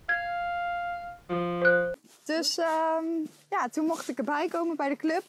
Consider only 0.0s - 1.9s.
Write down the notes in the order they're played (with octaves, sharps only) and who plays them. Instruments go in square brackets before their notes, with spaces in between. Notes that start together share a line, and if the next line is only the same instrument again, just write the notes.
[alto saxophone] F5 [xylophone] G#6
[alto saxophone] F3
[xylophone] C5 F#6